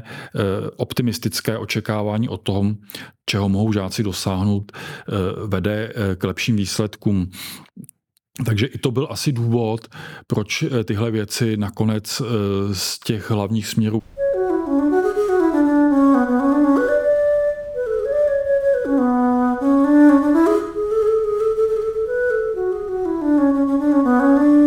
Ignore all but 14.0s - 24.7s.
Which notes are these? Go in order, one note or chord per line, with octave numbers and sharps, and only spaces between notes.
C#5
F#4
E4
C#4
D4
F#4
G#4
G#4
F#4
E4
D4
D4
C#4
B3
B3
C#4
D4
C#4
B4
D5
D5
B4
A4
G#4
C#5
D5
C#5
C#5
C#5
B4
C#4
B3
C#4
D4
C#4
D4
E4
G#4
G#4
A4
G#4
A4
G#4
A4
A4
A4
G#4
A4
A4
B4
A4
F#4
G#4
F#4
E4
D4
C#4
C#4
C#4
D4
C#4
B3
C#4
D4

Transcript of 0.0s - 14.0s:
eh, optimistické očekávání o tom, čeho mohou žáci dosáhnout, vede k lepším výsledkům. Takže i to byl asi důvod, proč eh, tyhle věci nakonec eh, z těch hlavních směrů